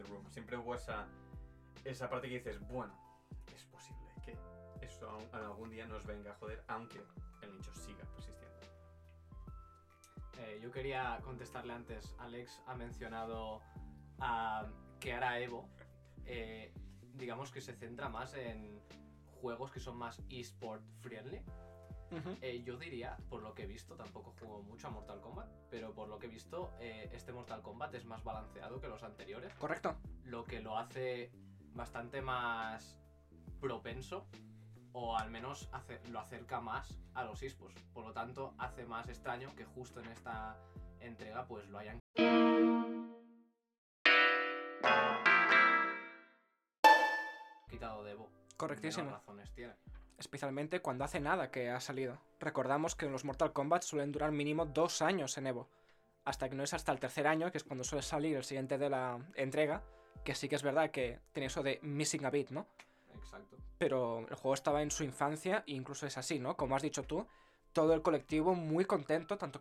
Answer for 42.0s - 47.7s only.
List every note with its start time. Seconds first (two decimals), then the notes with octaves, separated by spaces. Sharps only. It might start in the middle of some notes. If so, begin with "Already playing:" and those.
42.18 A#3 E4 D#5
44.05 D4 E4 F#4 B4 D#5 F5
44.84 D#2 B2 G#3 A3 F5 G#5
45.26 F3 A#3 E4 G4
45.49 G3 A#3 C4 E4
46.84 A5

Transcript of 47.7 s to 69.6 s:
quitado de Evo. Correctísimo. Razones tiene. Especialmente cuando hace nada que ha salido. Recordamos que los Mortal Kombat suelen durar mínimo dos años en Evo. Hasta que no es hasta el tercer año, que es cuando suele salir el siguiente de la entrega, que sí que es verdad que tiene eso de missing a bit, ¿no? Exacto. Pero el juego estaba en su infancia e incluso es así, ¿no? Como has dicho tú, todo el colectivo muy contento, tanto